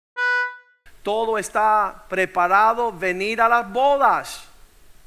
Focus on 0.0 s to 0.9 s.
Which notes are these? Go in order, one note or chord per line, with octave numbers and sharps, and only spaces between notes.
B4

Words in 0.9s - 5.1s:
todo está preparado, venir a las bodas.